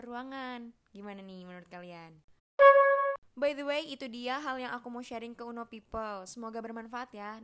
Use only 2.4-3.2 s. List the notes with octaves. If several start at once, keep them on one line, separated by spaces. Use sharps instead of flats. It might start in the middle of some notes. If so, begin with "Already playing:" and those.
C#5